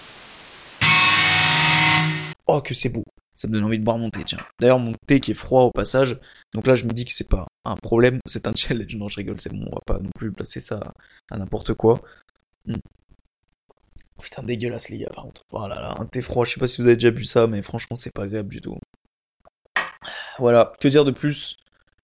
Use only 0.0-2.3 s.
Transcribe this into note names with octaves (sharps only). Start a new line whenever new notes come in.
D#3 F#4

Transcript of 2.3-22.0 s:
Oh, que c'est beau. Ça me donne envie de boire mon thé, tiens. D'ailleurs, mon thé qui est froid au passage. Donc là, je me dis que c'est pas un problème, c'est un challenge. Non, je rigole, c'est bon, on va pas non plus placer ça à n'importe quoi. Hmm. Putain, dégueulasse les gars, par contre. Oh là, un thé froid, je sais pas si vous avez déjà bu ça, mais franchement, c'est pas agréable du tout. Voilà, que dire de plus?